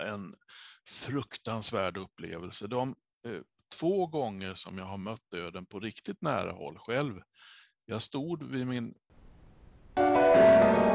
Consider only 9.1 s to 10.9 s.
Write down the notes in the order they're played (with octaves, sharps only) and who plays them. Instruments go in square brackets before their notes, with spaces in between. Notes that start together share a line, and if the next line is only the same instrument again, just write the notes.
[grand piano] D4 F5 [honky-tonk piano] F#4
[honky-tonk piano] F#4 B4 [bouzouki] E5
[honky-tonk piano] F2 B2 [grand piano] G3 A3 A#3
[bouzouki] G#3 B4 A5 [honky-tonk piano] D#5
[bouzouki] C#5 G#5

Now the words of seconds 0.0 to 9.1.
en fruktansvärd upplevelse. De eh, två gånger som jag har mött döden på riktigt nära håll själv. Jag stod vid min